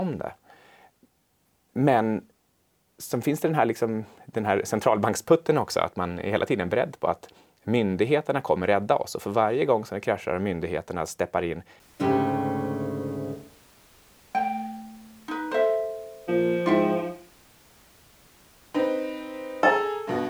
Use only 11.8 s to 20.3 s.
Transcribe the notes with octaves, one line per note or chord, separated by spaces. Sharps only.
D2 G#2 C#3 A3 G4
A3 G5
D#4 B4
A4 C5 E5
A#2 F3
G#2 E4 F4 E5 G5
C4 D#4 B4
G#4 A4 G#5 A#5
G2 B2 F#4